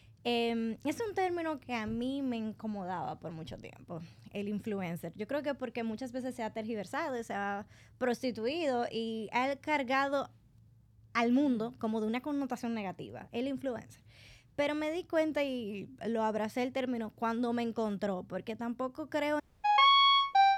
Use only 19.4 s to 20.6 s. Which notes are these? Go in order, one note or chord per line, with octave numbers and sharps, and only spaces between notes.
G#5
C#6
G5